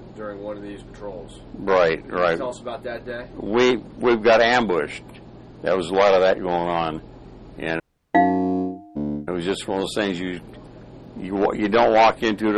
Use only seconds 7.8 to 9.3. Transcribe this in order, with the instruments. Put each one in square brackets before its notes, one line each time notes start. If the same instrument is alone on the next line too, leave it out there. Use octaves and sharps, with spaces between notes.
[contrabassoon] F#2 [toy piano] D#4 F5
[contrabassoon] D2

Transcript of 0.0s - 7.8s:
during one of these patrols. Right, right. Tell us about that day. We we've got ambushed. There was a lot of that going on, and